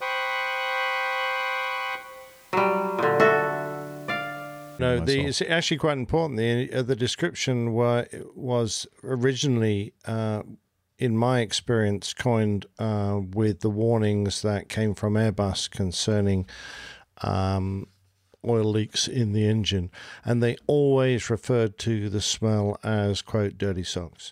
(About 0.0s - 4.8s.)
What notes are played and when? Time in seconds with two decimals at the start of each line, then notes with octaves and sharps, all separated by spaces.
0.01 C5 G5 B5 C#6 D#6 F#6
2.53 F#3 G3
2.98 A#2 D3
3.20 F#4 A4 E5
4.08 D5 F5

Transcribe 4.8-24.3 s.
no, no the, it's actually quite important. The uh, the description wa- was originally, uh, in my experience, coined uh, with the warnings that came from Airbus concerning um, oil leaks in the engine, and they always referred to the smell as quote dirty socks.